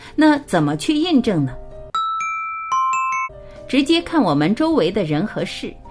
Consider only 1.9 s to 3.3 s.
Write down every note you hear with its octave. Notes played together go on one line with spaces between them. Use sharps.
E6
D7
C6
E7
C#7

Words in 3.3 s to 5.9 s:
直接看我们周围的人和事，